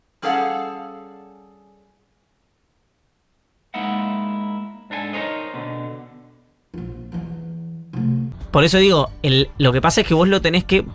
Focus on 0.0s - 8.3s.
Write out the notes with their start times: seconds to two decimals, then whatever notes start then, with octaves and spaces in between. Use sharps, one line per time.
0.22 G3 C#4 G#4 A4 F5 F#5
3.74 G#3 A#3 D#4 E4 F#5
4.90 G#2 D4 A4 A#4 G#5
5.13 D#4 A#4 C5 C#5 D#5
5.54 B2 D3
6.74 A#1 F4
7.12 E2 E3
7.93 C3 A3